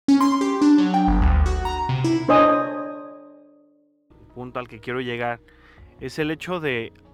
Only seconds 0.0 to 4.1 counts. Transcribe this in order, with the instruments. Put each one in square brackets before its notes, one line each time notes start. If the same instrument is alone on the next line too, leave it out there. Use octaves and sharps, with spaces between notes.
[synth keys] C#4
C6
G4
D4
F#3
G5
G1
D2
F#4
A#5
C3
E4
[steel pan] D4 C5 C#5 D#5 G#5 D#6